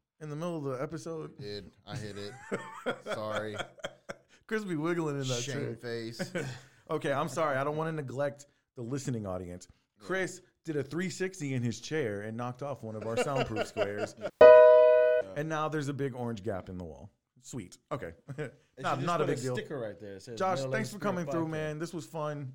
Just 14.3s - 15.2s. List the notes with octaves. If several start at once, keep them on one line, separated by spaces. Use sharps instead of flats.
B4 D#5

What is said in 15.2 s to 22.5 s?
and now there's a big orange gap in the wall. Sweet. Okay, not not a big deal. Sticker right there. Says Josh, Middle thanks for coming through, Podcast. man. This was fun.